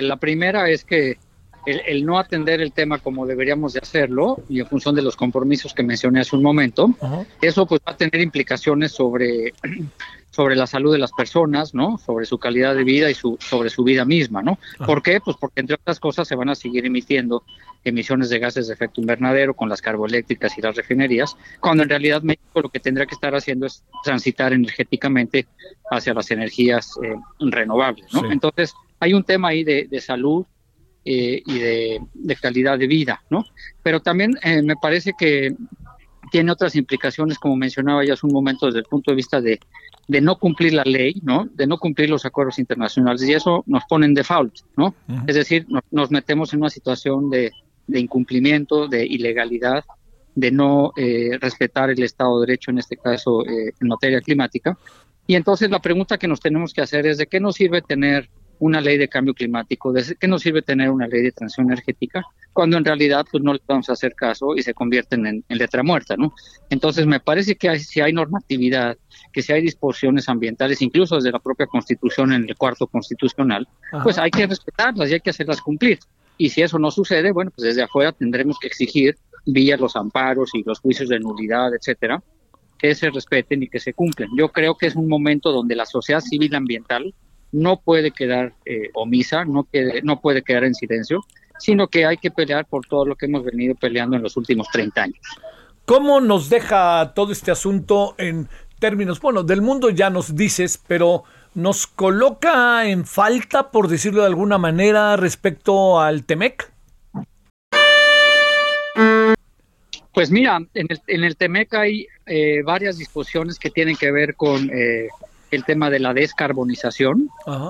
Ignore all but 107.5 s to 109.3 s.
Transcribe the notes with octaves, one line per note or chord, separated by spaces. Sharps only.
D5
A3